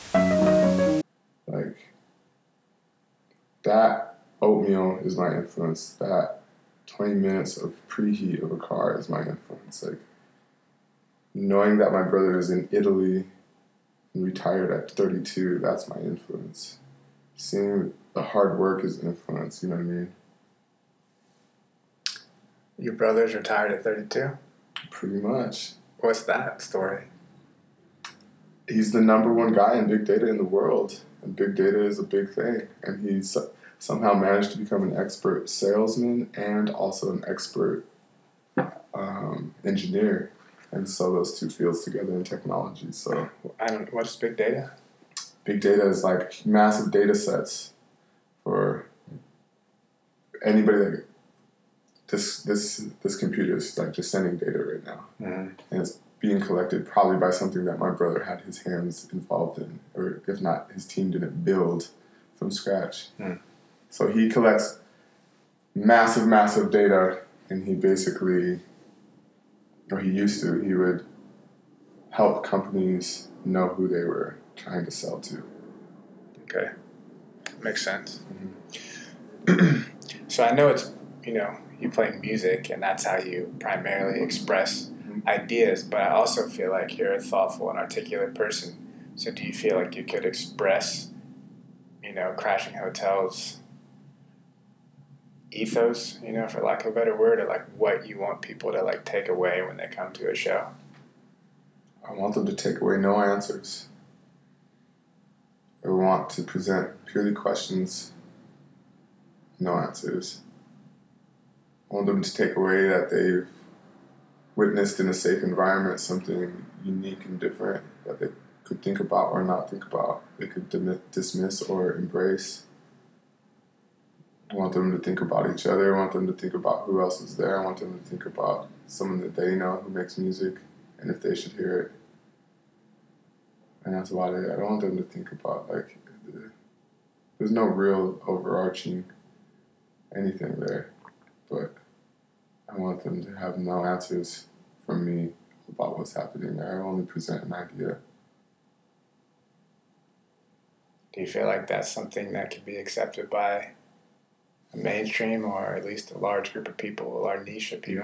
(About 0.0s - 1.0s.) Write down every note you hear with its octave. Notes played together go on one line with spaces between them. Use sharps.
F#2 E5
D#5
D#3 F#3
D#5
F#2 C#5
C#5
D#3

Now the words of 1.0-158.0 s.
Like that oatmeal is my influence. That 20 minutes of preheat of a car is my influence. Like knowing that my brother is in Italy and retired at 32, that's my influence. Seeing the hard work is influence, you know what I mean? Your brother's retired at 32? Pretty much. What's that story? He's the number one guy in big data in the world, and big data is a big thing. And he's somehow managed to become an expert salesman and also an expert um, engineer and sew those two fields together in technology. So I don't. What is big data? Big data is like massive data sets for anybody that this this this computer is like just sending data right now, mm-hmm. and it's being collected probably by something that my brother had his hands involved in, or if not, his team didn't build from scratch. Mm. So he collects massive, massive data, and he basically, or he used to, he would help companies know who they were trying to sell to. Okay, makes sense. Mm-hmm. so I know it's you know you play music, and that's how you primarily express mm-hmm. ideas. But I also feel like you're a thoughtful and articulate person. So do you feel like you could express, you know, crashing hotels ethos, you know, for lack of a better word, or like what you want people to like take away when they come to a show? I want them to take away no answers. I want to present purely questions, no answers. I want them to take away that they've witnessed in a safe environment something unique and different that they could think about or not think about. They could dismiss or embrace. I want them to think about each other. I want them to think about who else is there. I want them to think about someone that they know who makes music and if they should hear it. And that's about it. I don't want them to think about, like, there's no real overarching anything there. But I want them to have no answers from me about what's happening there. I only present an idea. Do you feel like that's something that could be accepted by mainstream or at least a large group of people, large niche of people.